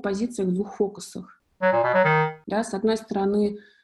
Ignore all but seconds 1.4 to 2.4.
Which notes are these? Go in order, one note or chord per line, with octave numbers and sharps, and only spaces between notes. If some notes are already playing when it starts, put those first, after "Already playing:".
F#3
A#2
B2
F#3
D#3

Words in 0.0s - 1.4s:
позициях, в двух фокусах.